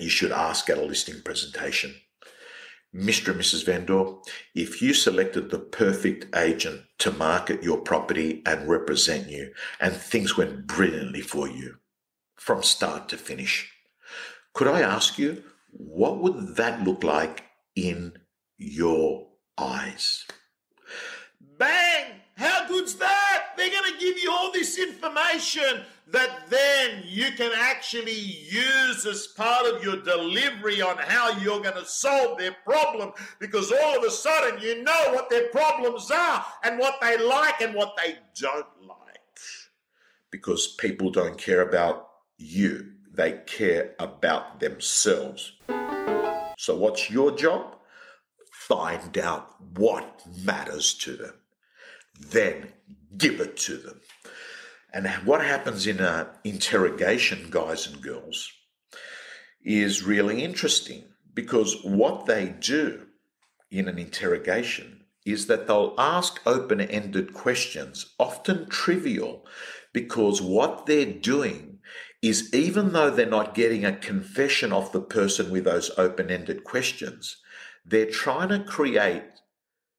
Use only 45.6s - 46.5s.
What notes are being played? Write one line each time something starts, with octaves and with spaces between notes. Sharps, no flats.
B3 G#4 A5
D4 G4
G#3 F4 G#4 A4
E5 G#5